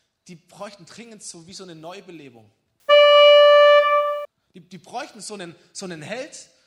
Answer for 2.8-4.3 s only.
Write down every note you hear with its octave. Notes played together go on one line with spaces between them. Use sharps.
D5